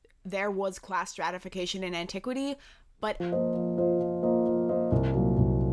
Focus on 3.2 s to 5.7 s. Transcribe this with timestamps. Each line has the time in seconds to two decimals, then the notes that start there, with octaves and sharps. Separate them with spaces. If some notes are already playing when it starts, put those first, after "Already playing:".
Already playing: F3
3.32 A#3 F4 C5 D#5
3.54 F3
3.78 A#3 F4 C5 D#5
4.00 F3
4.23 A#3 F4 C5 D#5
4.47 F3
4.69 A#3 F4 C5 D#5
4.92 C2
5.14 A#2 F#3 A#3
5.38 C2